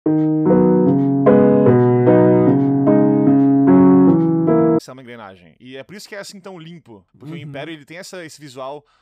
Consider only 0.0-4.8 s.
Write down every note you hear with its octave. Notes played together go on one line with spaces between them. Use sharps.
D#3
F#3 B3
C#3
G#3 B3
B2
F#3 B3 D#4
C#3
G#3 D#4
C#3
F#3 C#4
E3
A#3 E4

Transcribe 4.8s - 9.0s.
Se é uma engrenagem. E é por isso que é assim tão limpo. Porque o Uhum. Império ele tem essa, esse visual